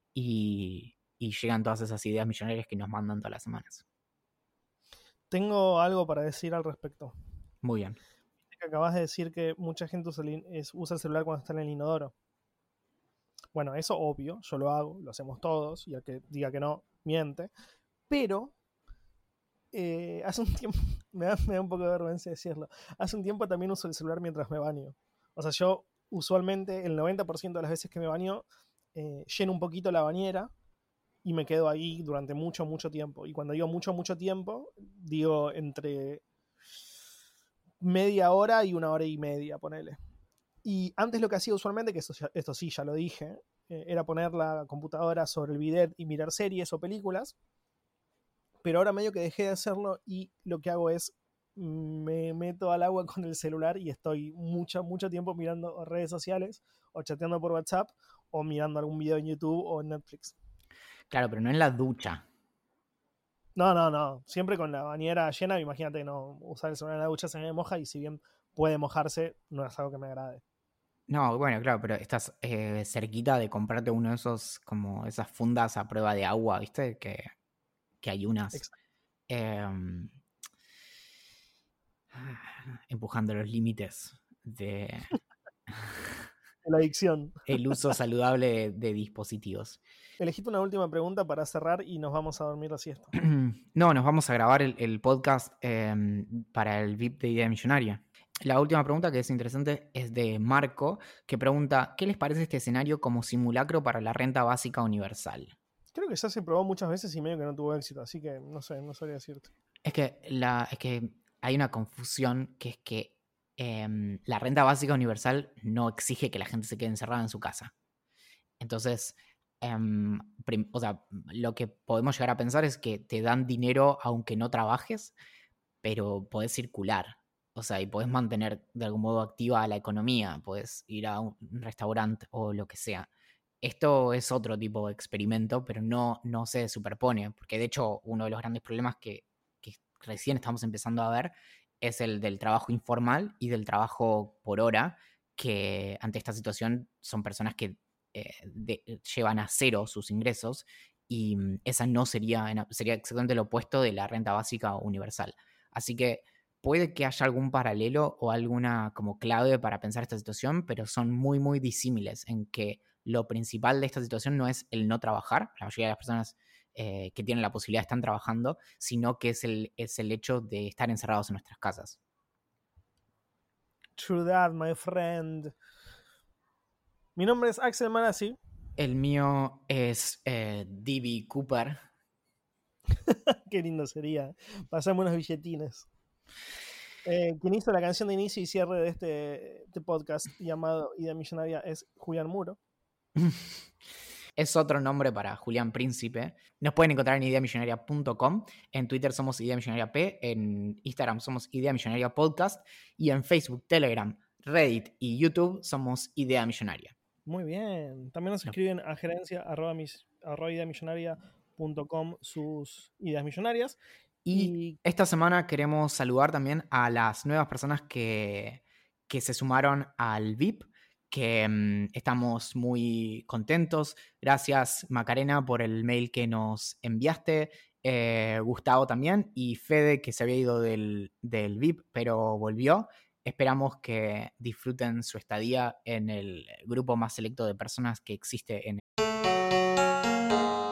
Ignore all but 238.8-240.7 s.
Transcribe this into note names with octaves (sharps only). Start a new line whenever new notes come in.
A3
F#3
F#3
C#4
A#3
G#2